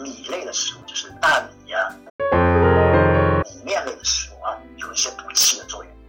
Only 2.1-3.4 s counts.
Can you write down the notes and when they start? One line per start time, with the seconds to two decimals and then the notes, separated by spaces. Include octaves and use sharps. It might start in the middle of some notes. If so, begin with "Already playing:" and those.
2.20 C#5
2.32 F2 C5
2.55 G#4
2.62 C3 A#4
2.77 D#5
2.85 C#5
2.93 D#3 C5
3.14 C#5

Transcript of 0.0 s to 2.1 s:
米类的食物就是大米呀、啊、